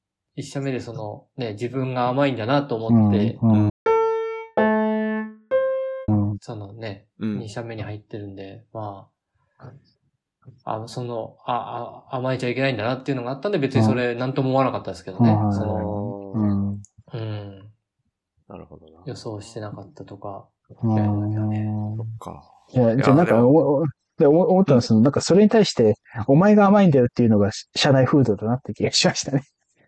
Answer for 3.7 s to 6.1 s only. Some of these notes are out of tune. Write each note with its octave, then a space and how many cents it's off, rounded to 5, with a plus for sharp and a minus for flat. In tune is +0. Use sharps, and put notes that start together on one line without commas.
A4 +30
A3 -25
C5 +15